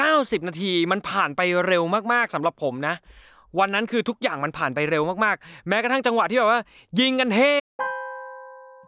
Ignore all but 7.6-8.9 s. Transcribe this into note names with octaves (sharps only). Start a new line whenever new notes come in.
C5 G#5 B5 C6 G6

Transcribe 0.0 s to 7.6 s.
90 นาทีมันผ่านไปเร็วมากๆสำหรับผมนะ วันนั้นคือทุกอย่างมันผ่านไปเร็วมากๆ แม้กระทั่งจังหวะที่แบบว่ายิงกันเฮ